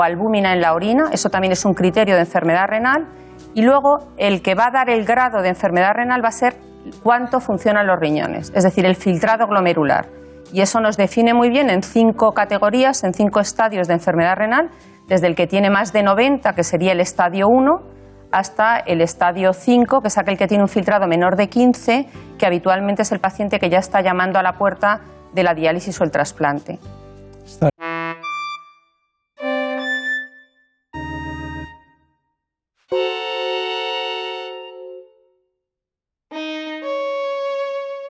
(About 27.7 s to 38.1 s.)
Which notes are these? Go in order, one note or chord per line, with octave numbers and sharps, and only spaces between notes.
E3
D6
C4 D5
A6
D#2 C#3 D#4 A#5
F#4 A4 C5 F#5 A#5
D#4
C#5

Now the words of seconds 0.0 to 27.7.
albúmina en la orina, eso también es un criterio de enfermedad renal. Y luego el que va a dar el grado de enfermedad renal va a ser cuánto funcionan los riñones, es decir, el filtrado glomerular. Y eso nos define muy bien en cinco categorías, en cinco estadios de enfermedad renal, desde el que tiene más de 90, que sería el estadio 1, hasta el estadio 5, que es aquel que tiene un filtrado menor de 15, que habitualmente es el paciente que ya está llamando a la puerta de la diálisis o el trasplante. Está